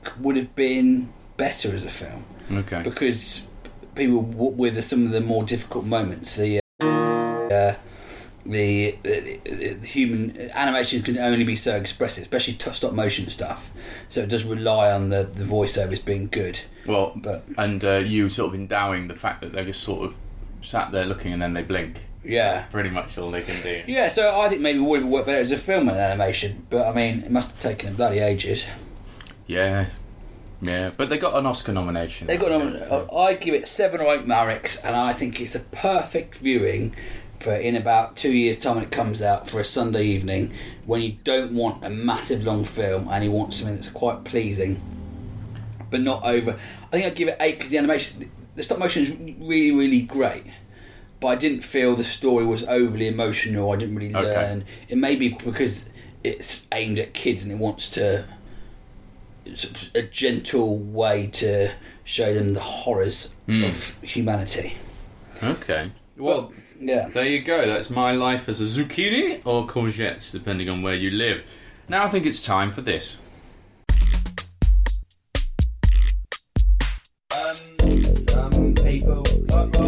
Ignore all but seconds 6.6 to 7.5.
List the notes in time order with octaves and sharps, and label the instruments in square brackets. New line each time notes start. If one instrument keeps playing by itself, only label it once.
[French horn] A#2 [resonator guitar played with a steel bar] D#3